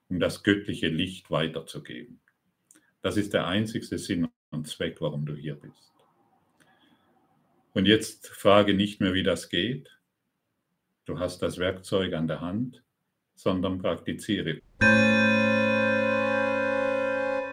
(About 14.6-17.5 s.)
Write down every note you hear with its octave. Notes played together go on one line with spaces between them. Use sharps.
A2 C#4 B4 C5 G6 A6 D#7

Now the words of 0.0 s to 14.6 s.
um das göttliche Licht weiterzugeben. Das ist der einzigste Sinn und Zweck, warum du hier bist. Und jetzt frage nicht mehr, wie das geht. Du hast das Werkzeug an der Hand, sondern praktiziere.